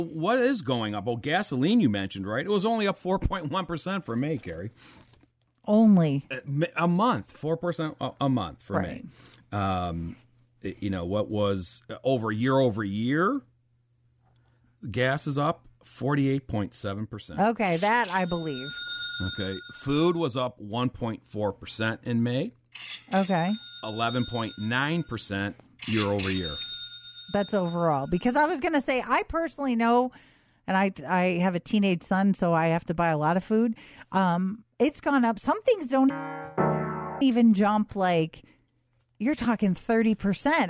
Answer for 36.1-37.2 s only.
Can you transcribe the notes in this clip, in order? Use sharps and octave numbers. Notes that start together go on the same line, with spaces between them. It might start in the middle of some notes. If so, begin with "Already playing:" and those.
Already playing: D#3 C#4
D#2 D#3 F#3 A3